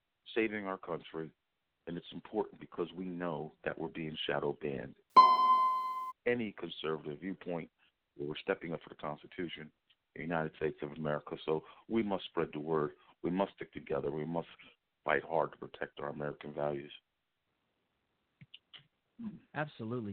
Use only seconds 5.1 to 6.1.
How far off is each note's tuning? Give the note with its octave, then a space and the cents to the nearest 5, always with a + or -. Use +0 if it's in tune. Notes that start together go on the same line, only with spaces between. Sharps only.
C6 -25